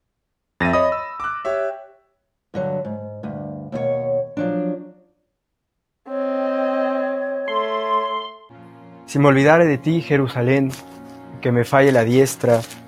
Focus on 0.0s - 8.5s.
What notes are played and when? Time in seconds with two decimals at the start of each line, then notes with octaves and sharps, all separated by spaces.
0.60 F2 E5 A6 A#6 D#7
0.73 C#5 D#5 B5 D#6
0.92 E6
1.20 D6 F#6
1.45 G4 C#5 E5
2.54 G2 D3 F#3
2.85 G#2
3.23 D2 G2
3.72 D#2 B2 F#4 C#5
4.37 F3 F#3 D4
6.09 C4 C#5 D#5
7.48 A3 C6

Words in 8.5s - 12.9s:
Si me olvidare de ti, Jerusalén, que me falle la diestra,